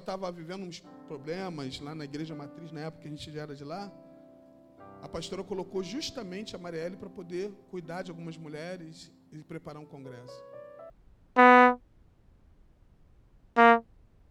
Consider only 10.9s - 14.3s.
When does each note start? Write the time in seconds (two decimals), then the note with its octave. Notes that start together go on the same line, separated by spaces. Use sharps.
11.37 B3
13.57 A#3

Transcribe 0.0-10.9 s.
estava vivendo uns problemas lá na igreja matriz, na época que a gente já era de lá, a pastora colocou justamente a Marielle para poder cuidar de algumas mulheres e preparar um congresso.